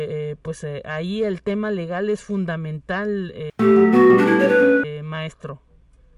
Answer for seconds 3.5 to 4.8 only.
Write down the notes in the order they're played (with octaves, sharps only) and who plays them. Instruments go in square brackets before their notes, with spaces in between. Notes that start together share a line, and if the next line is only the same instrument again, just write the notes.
[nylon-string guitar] A3 [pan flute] G4
[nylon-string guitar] F#3
[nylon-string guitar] B3 [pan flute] F#4
[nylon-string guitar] G3
[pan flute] D4
[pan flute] E4 [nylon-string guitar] A4
[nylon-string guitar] D4 [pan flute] C#5
[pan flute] B4
[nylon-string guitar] C#4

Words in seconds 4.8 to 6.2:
maestro